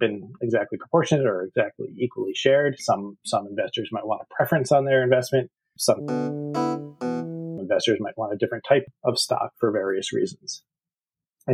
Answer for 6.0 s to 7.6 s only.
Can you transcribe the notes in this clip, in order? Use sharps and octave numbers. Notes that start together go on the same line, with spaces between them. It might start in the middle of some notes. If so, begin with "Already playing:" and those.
Already playing: D3
B2
B3 E4
B2 E3